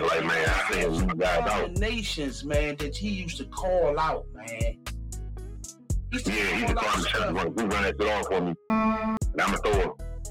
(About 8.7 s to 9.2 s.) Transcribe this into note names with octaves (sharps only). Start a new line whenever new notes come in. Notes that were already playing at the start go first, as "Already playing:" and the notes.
Already playing: A3